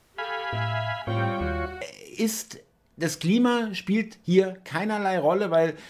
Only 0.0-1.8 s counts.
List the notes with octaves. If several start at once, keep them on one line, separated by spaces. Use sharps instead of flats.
G4 A4 F5 G#5 B5
A2 E5
A2 G3 C4 F4 C#5 G5
D#2 F#4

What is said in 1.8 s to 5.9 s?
ist das Klima spielt hier keinerlei Rolle, weil